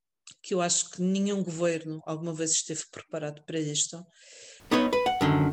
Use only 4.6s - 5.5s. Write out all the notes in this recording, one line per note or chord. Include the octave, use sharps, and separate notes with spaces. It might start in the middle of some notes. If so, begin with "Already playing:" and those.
B3 D#4 B4 C#5
B4
F#5
F#2 D3 D#3